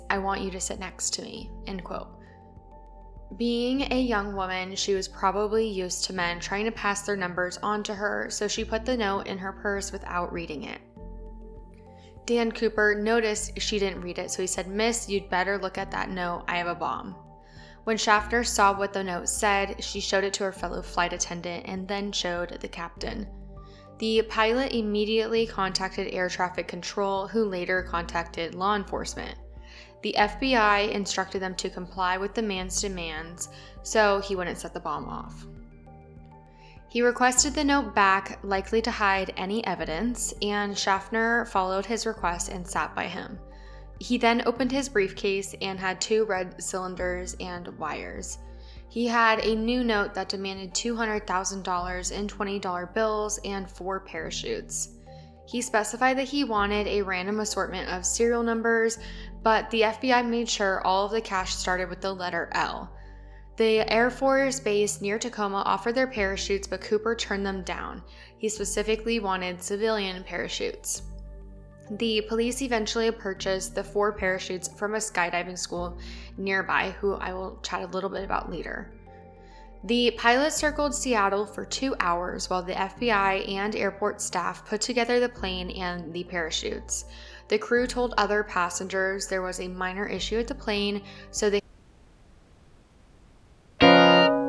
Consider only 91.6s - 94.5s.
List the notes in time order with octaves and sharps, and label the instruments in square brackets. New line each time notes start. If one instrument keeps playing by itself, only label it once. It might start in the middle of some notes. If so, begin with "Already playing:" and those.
[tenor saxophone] F3 [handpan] C#4 B4 [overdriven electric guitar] A#4 [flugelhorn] D#5